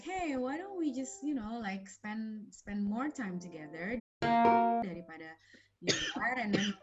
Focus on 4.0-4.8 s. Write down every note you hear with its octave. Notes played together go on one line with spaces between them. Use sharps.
A#3
F#4 A#4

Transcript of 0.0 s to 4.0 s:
hey, why don't we just you know like spend spend more time together